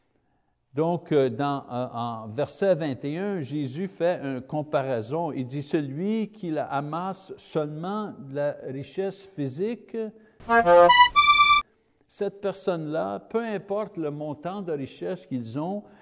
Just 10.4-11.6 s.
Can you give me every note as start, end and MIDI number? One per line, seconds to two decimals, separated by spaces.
10.49 10.59 58
10.65 10.87 53
10.89 11.06 83
11.16 11.58 86